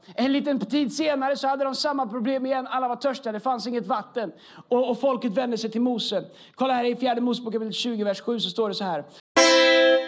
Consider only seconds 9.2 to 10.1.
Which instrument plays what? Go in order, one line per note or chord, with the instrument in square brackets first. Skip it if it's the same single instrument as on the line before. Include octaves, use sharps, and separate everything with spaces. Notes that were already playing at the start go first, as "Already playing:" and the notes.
[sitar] C4 E4